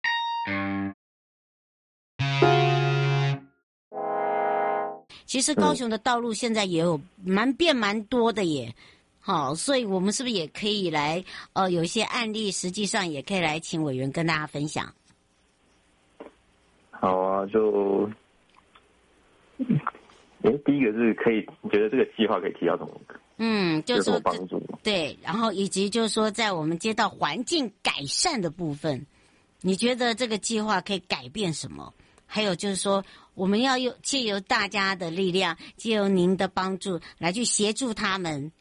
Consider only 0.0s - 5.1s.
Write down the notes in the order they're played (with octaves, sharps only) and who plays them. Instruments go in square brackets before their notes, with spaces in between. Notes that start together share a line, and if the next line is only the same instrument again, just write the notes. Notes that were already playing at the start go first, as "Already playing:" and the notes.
[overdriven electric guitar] A#5
G2
[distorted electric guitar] C#3
[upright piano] F4 F#4 G#4
[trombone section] E3 G#3 A#3 C4